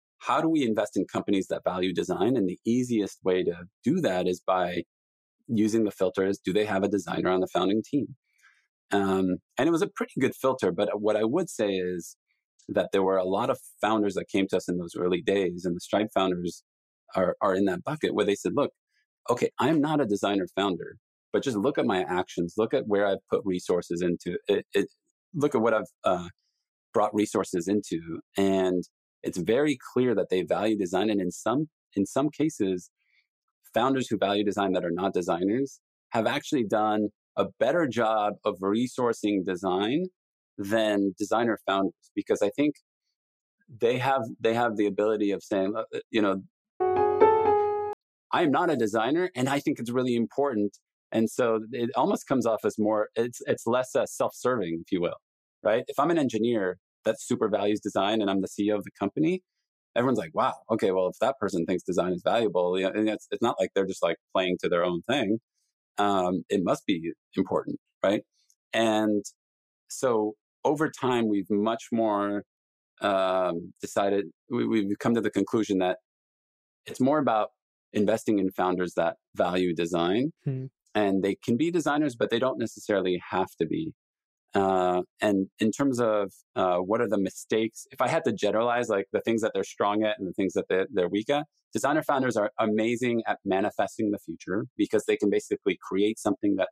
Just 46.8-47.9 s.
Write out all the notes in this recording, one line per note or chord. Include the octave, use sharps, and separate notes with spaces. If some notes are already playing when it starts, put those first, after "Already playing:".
Already playing: F#4 G#4 F#5
G#4 G#5
A4 A5
G#4 G#5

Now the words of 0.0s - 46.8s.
how do we invest in companies that value design? And the easiest way to do that is by using the filters. Do they have a designer on the founding team? Um, and it was a pretty good filter. But what I would say is that there were a lot of founders that came to us in those early days, and the Stripe founders are, are in that bucket where they said, look, okay, I'm not a designer founder, but just look at my actions, look at where I've put resources into it, it look at what I've uh, brought resources into. And it's very clear that they value design. And in some, in some cases, founders who value design that are not designers have actually done a better job of resourcing design than designer founders because I think they have they have the ability of saying uh, you know